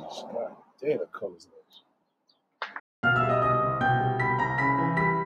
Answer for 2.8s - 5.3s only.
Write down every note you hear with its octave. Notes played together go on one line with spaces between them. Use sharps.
B2 F5 F6
E5 E6
G3
D#5 D#6
C2 D#5 D#6
C2
B2 G5 G6
G3
C2 B5 B6
C2 A#5 A#6
C#3 B5 B6
E3
G3 B5 B6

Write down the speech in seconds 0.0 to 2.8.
God damn, the color's nice.